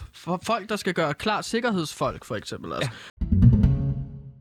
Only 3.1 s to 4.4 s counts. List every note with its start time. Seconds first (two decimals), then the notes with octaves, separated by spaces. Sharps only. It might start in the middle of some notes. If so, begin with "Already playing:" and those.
3.21 E3
3.32 F#2
3.42 A#2
3.53 G#2
3.63 C#3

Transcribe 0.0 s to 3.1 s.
for folk, der skal gøre klar sikkerhedsfolk, for eksempel også. Ja.